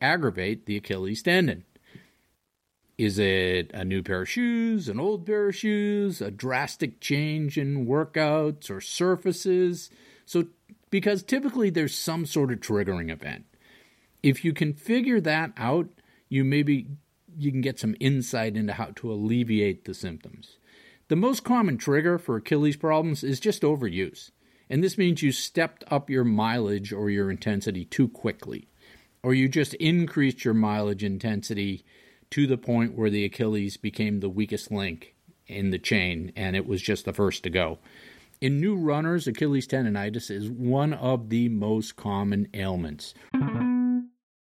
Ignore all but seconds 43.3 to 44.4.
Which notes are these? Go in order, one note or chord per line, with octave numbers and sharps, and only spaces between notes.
C4
C#3
A3
A#2
B3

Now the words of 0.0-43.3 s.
aggravate the Achilles tendon? Is it a new pair of shoes, an old pair of shoes, a drastic change in workouts or surfaces? So, because typically there's some sort of triggering event. If you can figure that out, you maybe you can get some insight into how to alleviate the symptoms. The most common trigger for Achilles problems is just overuse. And this means you stepped up your mileage or your intensity too quickly. Or you just increased your mileage intensity to the point where the Achilles became the weakest link in the chain and it was just the first to go. In new runners, Achilles tendonitis is one of the most common ailments